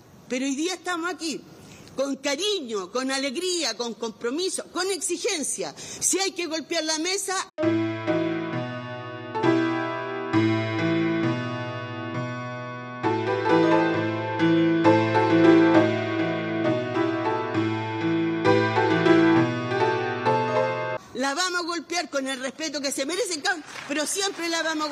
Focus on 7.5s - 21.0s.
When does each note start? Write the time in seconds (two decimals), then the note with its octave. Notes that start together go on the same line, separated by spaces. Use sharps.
7.58 D#4
7.63 A2 E4
8.07 E3 D#4 F#4
8.53 B2
9.35 A4
9.43 B2 E4 G4
10.33 A2
10.79 E3
11.23 B2
12.14 B2
13.03 A2 F#4 A4
13.27 G4 B4
13.45 A4
13.49 E3 G4 B4
13.63 D#5
13.71 A4 C5
13.94 A2
14.39 E3
14.84 A2 A4 C5
15.15 F#4 A4
15.30 E3
15.44 E4 G4
15.74 A2 D#4 F#4
16.19 E3
16.64 B2 D#4 F#4
16.94 E4 G4
17.24 F#4 A4
17.54 A2
18.01 E3
18.45 A2 G4 B4
18.76 F#4 A4
18.90 E3
19.06 E4 G4
19.36 B2
19.71 G4
19.80 F#4 A4
20.26 B2 A4 C5
20.48 D#5
20.55 A4 C5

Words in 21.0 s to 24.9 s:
la vamos a golpear con el respeto que se cabrón, pero siempre la vamos a